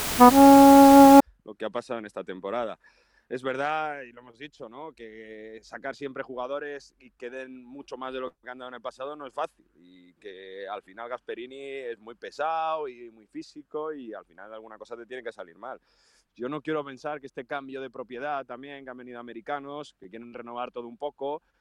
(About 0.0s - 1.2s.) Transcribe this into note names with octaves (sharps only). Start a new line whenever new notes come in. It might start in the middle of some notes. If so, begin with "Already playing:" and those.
B3
C#4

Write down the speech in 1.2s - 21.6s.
lo que ha pasado en esta temporada. Es verdad, y lo hemos dicho, ¿no? que sacar siempre jugadores y que den mucho más de lo que han dado en el pasado no es fácil. Y que al final Gasperini es muy pesado y muy físico y al final alguna cosa te tiene que salir mal. Yo no quiero pensar que este cambio de propiedad también, que han venido americanos, que quieren renovar todo un poco,